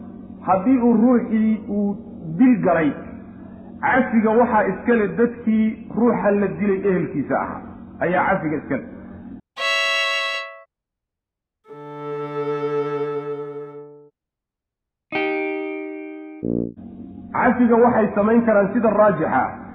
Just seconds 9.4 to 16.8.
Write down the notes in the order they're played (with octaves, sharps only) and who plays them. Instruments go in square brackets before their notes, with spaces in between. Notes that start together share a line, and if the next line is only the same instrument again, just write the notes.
[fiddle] C#5 E5
[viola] D3 A4
[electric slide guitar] D#4 G4
[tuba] A#1